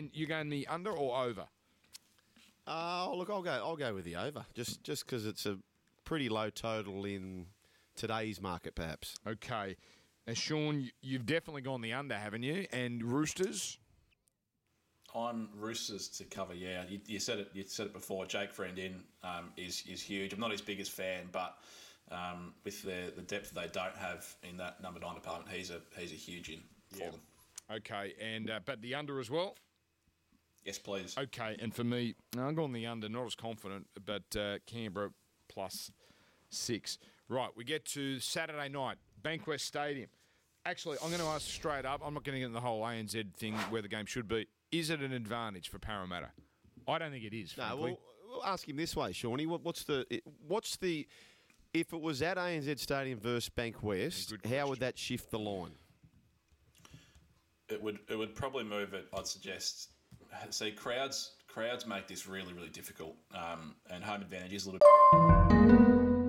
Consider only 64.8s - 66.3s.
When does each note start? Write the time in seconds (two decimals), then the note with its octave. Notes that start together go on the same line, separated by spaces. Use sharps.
64.81 D5 C6
65.13 E3
65.29 F1 F2
65.50 G#3 A#3
65.69 B3